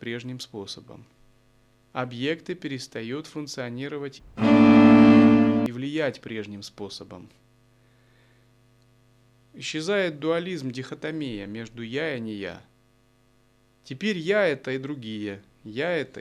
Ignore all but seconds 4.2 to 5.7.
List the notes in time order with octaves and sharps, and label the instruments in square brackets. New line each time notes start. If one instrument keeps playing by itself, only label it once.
[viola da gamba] A2 A#3 D4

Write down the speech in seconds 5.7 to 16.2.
и влиять прежним способом. Исчезает дуализм, дихотомия между «я» и «не я». Теперь «я»— это и другие. «Я»— это